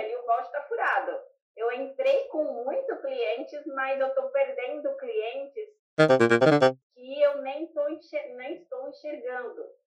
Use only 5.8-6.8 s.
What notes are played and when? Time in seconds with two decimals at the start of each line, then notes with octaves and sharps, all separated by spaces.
5.99 D#3
6.09 C3
6.20 A#2
6.30 A#2
6.41 C3
6.45 D#3
6.51 D3
6.61 C3